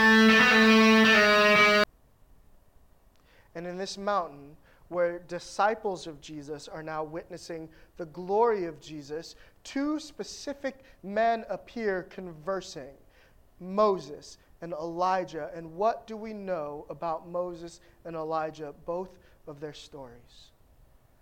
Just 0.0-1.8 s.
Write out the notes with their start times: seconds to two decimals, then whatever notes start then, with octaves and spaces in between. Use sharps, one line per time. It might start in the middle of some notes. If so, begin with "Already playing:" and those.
Already playing: A3
0.30 A3
0.40 B3
0.51 A3
1.05 A3
1.14 G#3
1.56 G#3